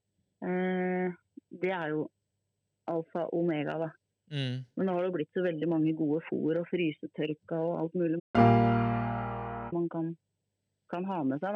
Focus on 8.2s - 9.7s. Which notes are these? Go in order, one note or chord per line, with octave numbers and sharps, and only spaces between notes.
A#1 A#2 G3 A#3 F5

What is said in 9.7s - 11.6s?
man kan, kan ha med seg.